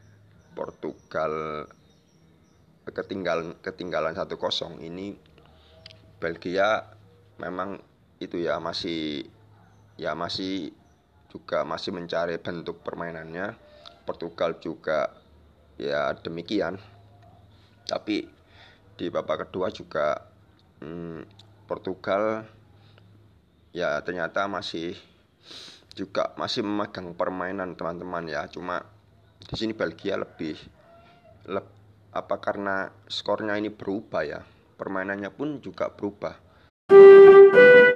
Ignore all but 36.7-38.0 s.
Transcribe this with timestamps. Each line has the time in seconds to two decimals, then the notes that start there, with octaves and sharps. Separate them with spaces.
36.92 G4
37.55 B4